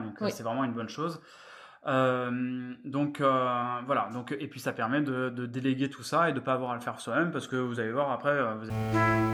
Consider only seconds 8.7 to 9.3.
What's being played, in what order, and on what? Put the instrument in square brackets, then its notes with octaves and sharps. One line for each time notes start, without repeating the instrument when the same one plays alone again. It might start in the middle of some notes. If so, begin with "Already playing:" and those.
Already playing: [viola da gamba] A2
[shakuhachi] E4